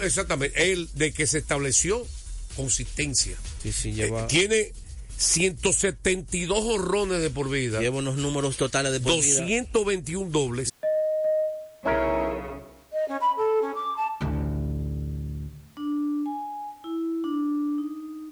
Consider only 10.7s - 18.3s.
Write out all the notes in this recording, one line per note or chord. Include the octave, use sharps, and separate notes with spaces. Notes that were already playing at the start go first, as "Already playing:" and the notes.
D#5
D#5
B1 C#3 C#4 E4 A#4
D#5
C#4
B5
A4
C#4
D6
A5
A1 D2
D4
G#5
E4
D4
D#4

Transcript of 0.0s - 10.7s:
Oh, exactamente. Él, de que se estableció, consistencia. Sí, sí, Eh, tiene 172 horrones de por vida. lleva unos números totales de por vida 221 dobles.